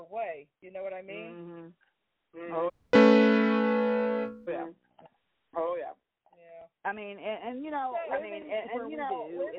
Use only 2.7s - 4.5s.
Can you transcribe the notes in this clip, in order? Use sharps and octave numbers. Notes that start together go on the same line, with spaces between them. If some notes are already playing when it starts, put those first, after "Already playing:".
A3 C#4 B4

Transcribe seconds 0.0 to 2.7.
way. You know what I mean? Mhm. Oh,